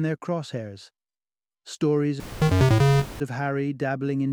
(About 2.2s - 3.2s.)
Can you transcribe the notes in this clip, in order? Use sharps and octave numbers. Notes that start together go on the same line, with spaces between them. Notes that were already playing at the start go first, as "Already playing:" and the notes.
D#3
F#2
C3
A2
C#3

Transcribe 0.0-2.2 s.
their crosshairs. Stories